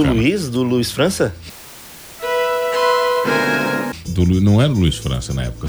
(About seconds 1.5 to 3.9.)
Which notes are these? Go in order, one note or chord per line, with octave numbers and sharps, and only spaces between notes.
B4 E5
B4 C6
C#2 B2 D3 A#4 C5 G#5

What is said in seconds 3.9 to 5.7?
Do, não era o Luiz França na época.